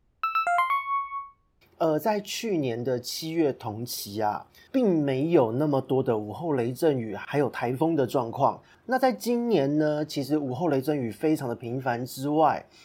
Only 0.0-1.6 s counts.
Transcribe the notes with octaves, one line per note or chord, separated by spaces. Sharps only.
E6
E6
F5
C6
C#6